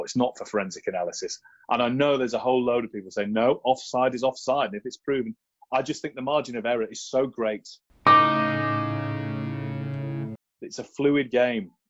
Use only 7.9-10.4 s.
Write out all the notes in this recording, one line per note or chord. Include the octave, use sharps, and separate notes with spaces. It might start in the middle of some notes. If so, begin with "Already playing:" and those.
A2 C#3 D#4 D6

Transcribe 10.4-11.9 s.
It's a fluid game.